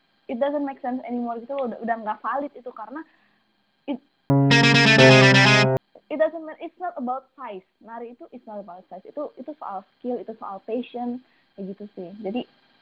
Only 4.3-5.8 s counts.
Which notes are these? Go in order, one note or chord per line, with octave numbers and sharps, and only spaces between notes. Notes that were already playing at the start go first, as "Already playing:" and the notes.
Already playing: C#3
A#3
A#3
A#3
A3
C3 A3
G#3
G3
G3
G#3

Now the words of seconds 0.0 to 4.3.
It doesn't make sense anymore gitu loh. Udah udah nggak valid itu karena it